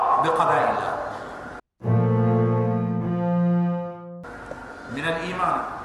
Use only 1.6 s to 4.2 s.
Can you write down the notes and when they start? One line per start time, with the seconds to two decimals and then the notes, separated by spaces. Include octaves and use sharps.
1.82 A#2 F3 A3
3.02 F3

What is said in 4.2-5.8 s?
Min al iman.